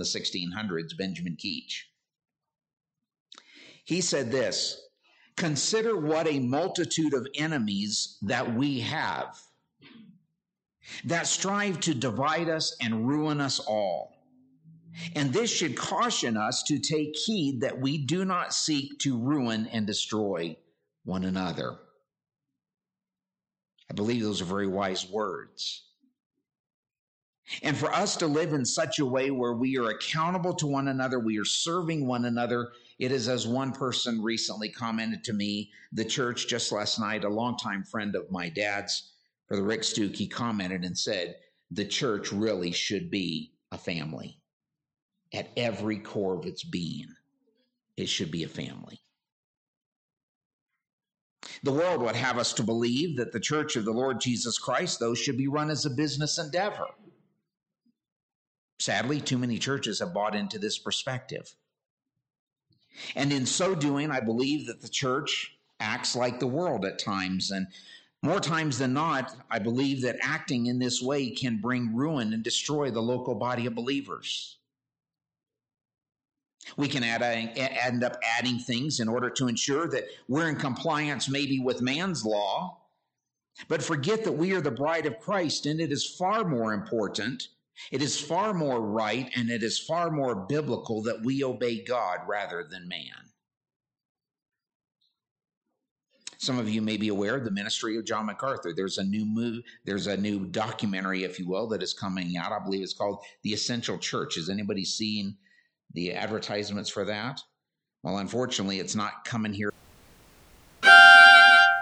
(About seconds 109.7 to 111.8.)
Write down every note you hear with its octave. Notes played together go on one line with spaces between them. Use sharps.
F5 G5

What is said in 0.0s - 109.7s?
1600s, Benjamin Keach. He said this Consider what a multitude of enemies that we have that strive to divide us and ruin us all. And this should caution us to take heed that we do not seek to ruin and destroy one another. I believe those are very wise words. And for us to live in such a way where we are accountable to one another, we are serving one another. It is as one person recently commented to me, the church just last night, a longtime friend of my dad's, for the Rick Stuke, he commented and said, the church really should be a family. At every core of its being, it should be a family. The world would have us to believe that the church of the Lord Jesus Christ, though, should be run as a business endeavor. Sadly, too many churches have bought into this perspective. And in so doing, I believe that the church acts like the world at times. And more times than not, I believe that acting in this way can bring ruin and destroy the local body of believers. We can add, end up adding things in order to ensure that we're in compliance maybe with man's law, but forget that we are the bride of Christ, and it is far more important, it is far more right, and it is far more biblical that we obey God rather than man. Some of you may be aware of the ministry of John MacArthur. There's a new move, there's a new documentary, if you will, that is coming out. I believe it's called The Essential Church. Has anybody seen the advertisements for that? Well, unfortunately, it's not coming here